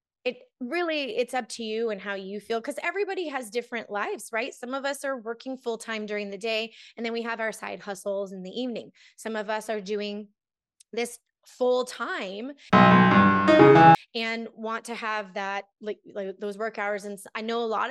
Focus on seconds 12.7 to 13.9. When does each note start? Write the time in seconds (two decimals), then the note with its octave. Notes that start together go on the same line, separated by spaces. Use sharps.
12.73 B1
12.91 B1
13.11 G2
13.48 D#4
13.59 C#3
13.75 E3